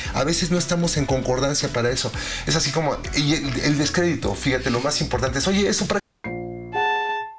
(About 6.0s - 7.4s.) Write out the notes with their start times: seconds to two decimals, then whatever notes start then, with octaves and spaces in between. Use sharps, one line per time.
6.24 A#1 C7
6.75 G#4 F#5 A5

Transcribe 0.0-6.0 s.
a veces no estamos en concordancia para eso. Es así como, y el, el descrédito, fíjate, lo más importante es, oye, ¿eso para